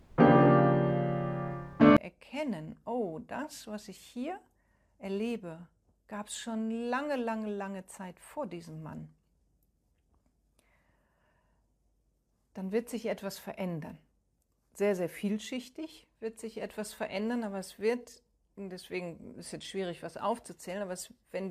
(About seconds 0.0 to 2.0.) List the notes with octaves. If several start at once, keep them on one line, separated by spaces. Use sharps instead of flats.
C#3 F3 A#3 D4 G4
D3 A3 D4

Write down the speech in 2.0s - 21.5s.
erkennen, oh, das, was ich hier erlebe, gab es schon lange, lange, lange Zeit vor diesem Mann. dann wird sich etwas verändern. Sehr, sehr vielschichtig wird sich etwas verändern, aber es wird, deswegen ist es jetzt schwierig, was aufzuzählen, aber es, wenn